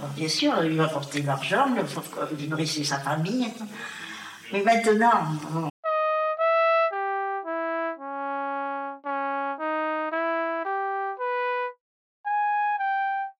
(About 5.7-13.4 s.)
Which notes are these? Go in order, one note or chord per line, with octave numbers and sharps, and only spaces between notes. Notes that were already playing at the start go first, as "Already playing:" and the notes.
D#5
E5
G4
E4
C#4
C#4
D#4
E4
G4
B4
G#5
G5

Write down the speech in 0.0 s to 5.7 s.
bien sûr, il apportait l'argent, il nourrissait sa famille. Mais maintenant,